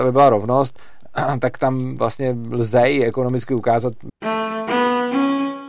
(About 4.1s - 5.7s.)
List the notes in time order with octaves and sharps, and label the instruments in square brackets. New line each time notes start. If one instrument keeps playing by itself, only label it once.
[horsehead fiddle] A3
B3
C#4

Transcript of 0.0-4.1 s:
aby byla rovnost, tak tam vlastně lze i ekonomicky ukázat,